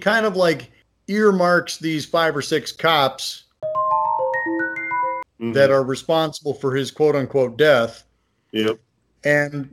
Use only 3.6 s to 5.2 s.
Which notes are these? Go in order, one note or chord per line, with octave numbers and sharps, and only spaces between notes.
D#5
C6
A5
A#5
C5
A#6
E4
F#6
C7
B5
C5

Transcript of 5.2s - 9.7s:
Mhm. that are responsible for his quote unquote death, Yep. and